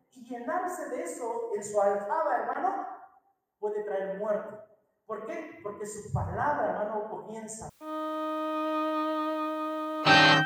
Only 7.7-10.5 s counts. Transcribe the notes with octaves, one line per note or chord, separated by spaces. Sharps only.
D#4
D#3 C#4 D4 G4 G5 E6 G6 A#6